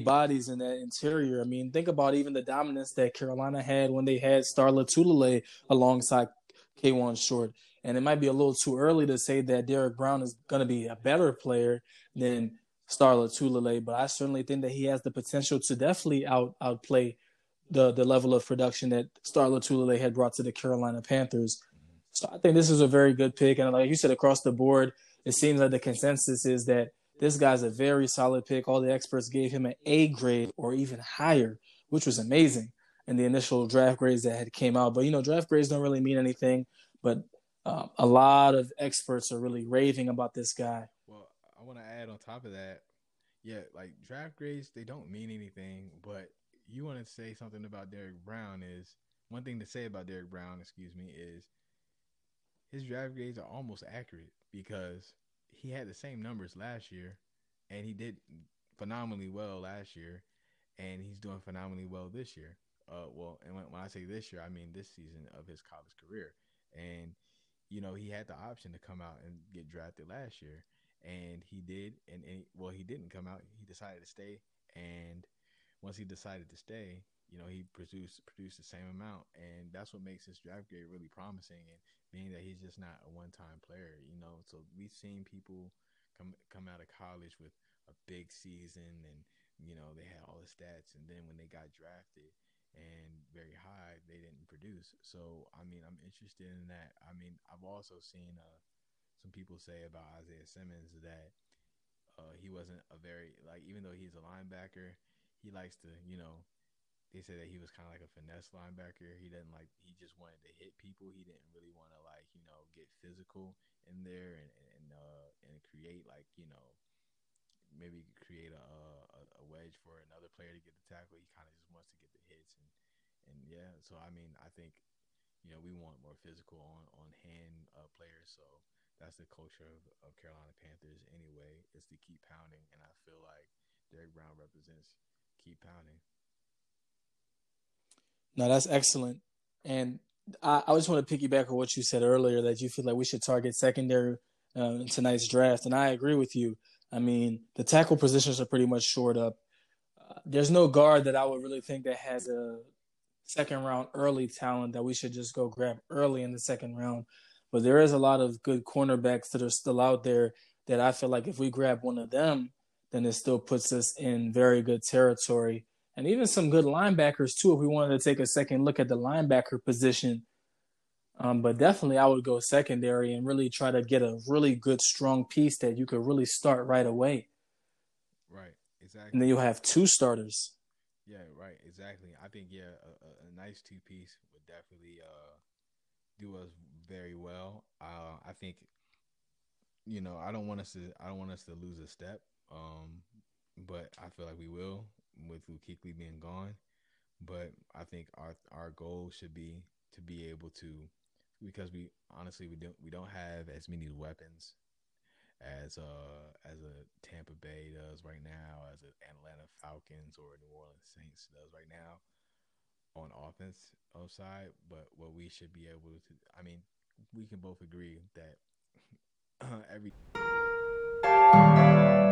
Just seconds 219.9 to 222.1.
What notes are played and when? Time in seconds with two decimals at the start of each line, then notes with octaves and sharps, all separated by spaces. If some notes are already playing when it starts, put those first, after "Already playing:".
220.15 A#4
221.03 G4 C#5 F5 A5
221.33 D#1 G3 F5 C#6
221.56 B4 C#5 D5 E5